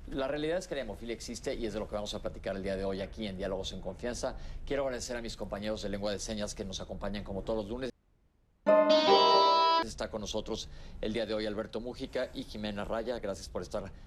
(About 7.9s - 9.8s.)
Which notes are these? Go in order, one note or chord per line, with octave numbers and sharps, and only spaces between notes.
D4 C5 D#5
D#4
E4 G4 A#4 C5
A#4 D5